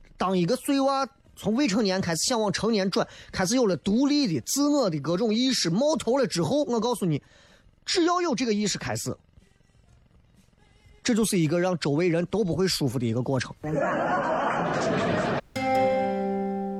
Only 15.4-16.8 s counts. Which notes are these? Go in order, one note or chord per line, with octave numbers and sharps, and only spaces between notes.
C4
G3